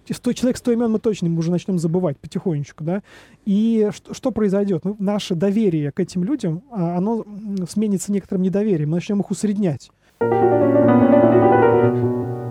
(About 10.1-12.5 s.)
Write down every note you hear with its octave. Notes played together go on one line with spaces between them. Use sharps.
A#2 A#4
G4
A#2 F#4
D4
A#2 C#4
D4
A#2
B3
A#2 C#4
D4
A#2 E4
F#4
A#2 G4
B4
A#2 A#4
F#4
B2
B2
B2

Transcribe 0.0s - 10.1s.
100 человек 100 имен мы точно мы уже начнем забывать потихонечку, да. И что, что произойдет? Ну, наше доверие к этим людям, а, оно сменится некоторым недоверием, мы начнем их усреднять.